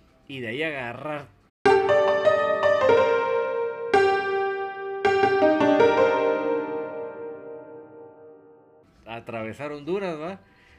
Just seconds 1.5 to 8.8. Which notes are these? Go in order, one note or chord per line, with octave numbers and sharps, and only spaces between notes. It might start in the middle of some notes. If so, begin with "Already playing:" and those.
G4
A4
D5
D5
D#5
D5
C5
A#4
C5
G4
G4
G4
D#4
D4
A#4
C5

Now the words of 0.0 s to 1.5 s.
y de ahí agarrar,